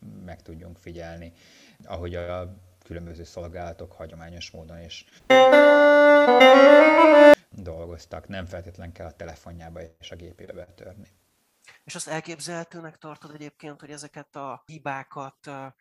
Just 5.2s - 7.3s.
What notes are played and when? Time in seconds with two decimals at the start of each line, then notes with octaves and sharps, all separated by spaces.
5.30 C4
5.52 D4
6.27 B3
6.40 C4
6.53 C#4
6.66 D4
6.81 D#4
6.98 E4
7.05 D#4
7.12 D4